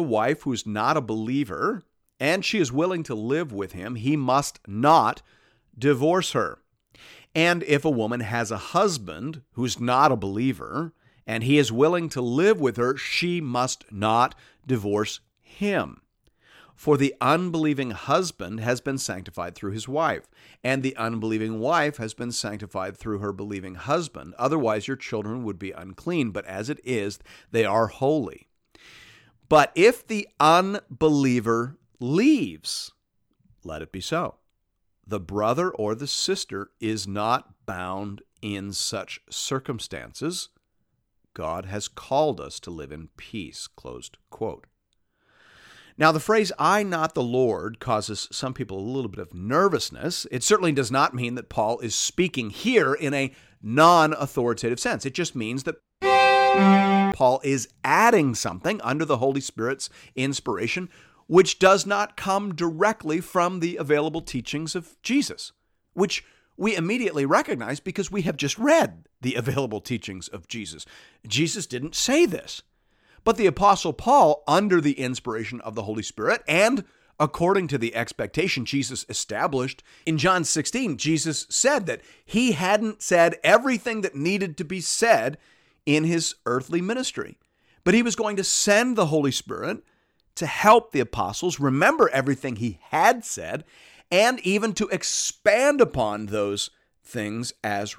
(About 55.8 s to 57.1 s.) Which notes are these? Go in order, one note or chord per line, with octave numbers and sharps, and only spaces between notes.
G4 C5
G3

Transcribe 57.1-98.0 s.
Paul is adding something under the Holy Spirit's inspiration, which does not come directly from the available teachings of Jesus, which we immediately recognize because we have just read the available teachings of Jesus. Jesus didn't say this. But the Apostle Paul, under the inspiration of the Holy Spirit and according to the expectation Jesus established. In John 16, Jesus said that he hadn't said everything that needed to be said in his earthly ministry, but he was going to send the Holy Spirit to help the apostles remember everything he had said and even to expand upon those things as